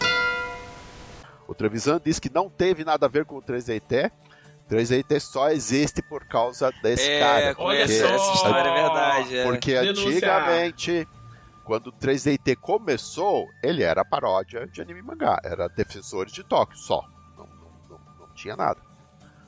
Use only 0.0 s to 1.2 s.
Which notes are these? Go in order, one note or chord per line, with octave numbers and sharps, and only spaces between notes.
B4 F5